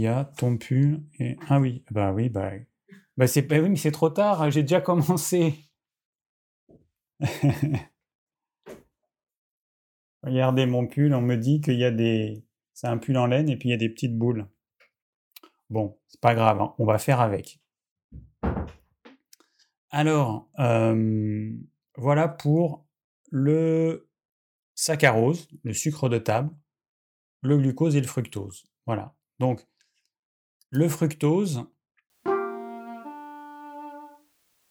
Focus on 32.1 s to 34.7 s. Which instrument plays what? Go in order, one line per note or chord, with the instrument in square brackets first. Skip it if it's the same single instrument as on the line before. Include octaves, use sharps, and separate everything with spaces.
[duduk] A#3 [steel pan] F4 G4
[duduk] D4